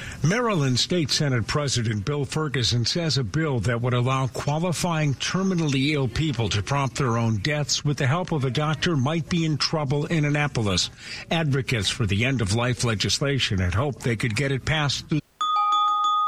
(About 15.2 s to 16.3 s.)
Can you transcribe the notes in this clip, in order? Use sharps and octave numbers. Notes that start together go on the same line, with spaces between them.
D#6
G#5
D#6
D#6
D#6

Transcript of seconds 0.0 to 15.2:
Maryland State Senate President Bill Ferguson says a bill that would allow qualifying terminally ill people to prompt their own deaths with the help of a doctor might be in trouble in Annapolis. Advocates for the end of life legislation had hoped they could get it passed through